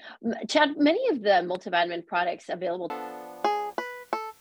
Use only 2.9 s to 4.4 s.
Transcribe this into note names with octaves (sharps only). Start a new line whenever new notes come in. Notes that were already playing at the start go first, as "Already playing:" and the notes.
Already playing: F3 B3 D4 A4
G#4
B4
A4